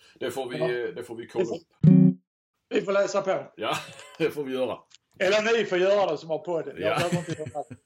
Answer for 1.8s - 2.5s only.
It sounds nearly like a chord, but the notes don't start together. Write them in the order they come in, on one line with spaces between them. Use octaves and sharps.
D#3 F#3 C4